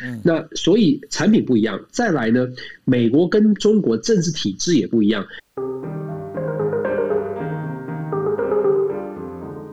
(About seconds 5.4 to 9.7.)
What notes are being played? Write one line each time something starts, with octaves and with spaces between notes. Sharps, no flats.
C3 G4
D#3 G3
G2
D#3 G#3 C5
A#4
G#2 G#4
A#4
G3 D4 C5
A#4
G2 G#4
D#3 A#3
C3
D#3 A#3
G#2 G4
G#4
G3 C4 A#4
G#4
D3 G4
G3 D4 F4
F2
D3 G#3 D#4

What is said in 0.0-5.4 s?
那所以产品不一样。再来呢，美国跟中国政治体制也不一样。